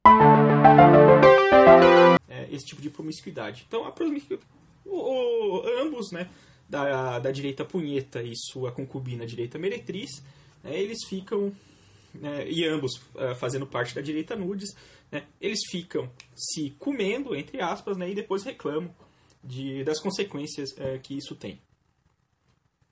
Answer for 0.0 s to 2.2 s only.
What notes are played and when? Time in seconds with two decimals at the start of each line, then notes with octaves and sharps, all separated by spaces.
0.05 A3 B5
0.20 D3 A5
0.35 D3
0.49 D3
0.64 A3 G5
0.78 F3 F5
0.93 A3 D5
1.08 D3 C5
1.22 G4 C5
1.38 G4
1.52 C4 D5
1.67 F3 E5
1.82 B4 C5
1.97 B4